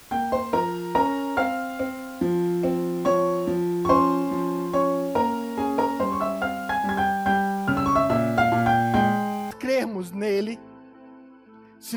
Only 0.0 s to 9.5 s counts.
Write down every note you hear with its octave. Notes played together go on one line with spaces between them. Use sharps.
A#3 G5 G6
C5 C6
F3 A#4 A#5
C#4 A#4 A#5
C4 F5 F6
C4
F3
C4
F3 C#5 C#6
F3
C#6
C#4 C5 C6
F3
C#4 C#5 C#6
A#3 A#4 A#5
C#4 G#4 G#5
A#4 A#5
G3 C5 C6
C#6
E5 E6
C4 F5 F6
G#5 G#6
G3
G#6
G5 G6
G3 G5 G6
C#3 F6
E6
C#6
E5 E6
A#2 E5 E6
F5 F6
A#2
G5 G6
G#3 G5 G6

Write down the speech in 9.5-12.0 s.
crermos nele, se